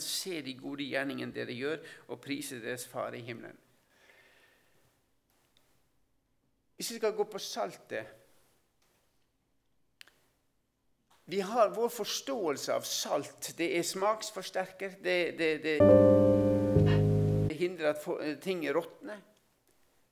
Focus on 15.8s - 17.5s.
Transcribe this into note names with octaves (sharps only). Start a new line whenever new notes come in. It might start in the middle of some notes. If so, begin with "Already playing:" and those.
Already playing: G#2 G3 D4 D5
C5
G#1 G#2 D#3 G#3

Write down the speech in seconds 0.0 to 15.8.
se de gode gjerningene dere gjør, og prise deres Far i himmelen. Hvis vi skal gå på saltet vi har Vår forståelse av salt det er smaksforsterker, det, det, det